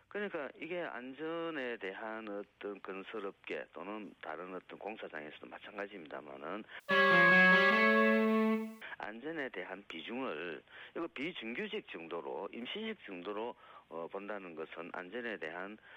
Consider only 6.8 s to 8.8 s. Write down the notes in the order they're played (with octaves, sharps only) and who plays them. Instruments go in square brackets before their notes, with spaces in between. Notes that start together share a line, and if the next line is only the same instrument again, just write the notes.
[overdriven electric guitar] G3 [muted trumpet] C#5
[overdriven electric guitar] F3
F#3
G3
[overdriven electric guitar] A3 [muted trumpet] C#5